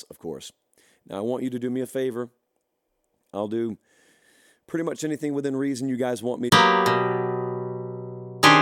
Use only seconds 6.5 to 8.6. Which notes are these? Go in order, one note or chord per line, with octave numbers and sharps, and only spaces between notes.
F#3 A#3 B3 G4
B2
D#3 C#4 D4 G4 G#4 C5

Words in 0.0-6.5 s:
of course. Now, I want you to do me a favor. I'll do pretty much anything within reason you guys want me